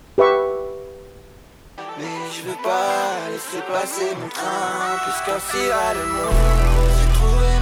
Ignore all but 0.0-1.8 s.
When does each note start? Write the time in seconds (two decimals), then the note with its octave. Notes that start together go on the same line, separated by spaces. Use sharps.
0.18 G4 B4 E5 C#6 E6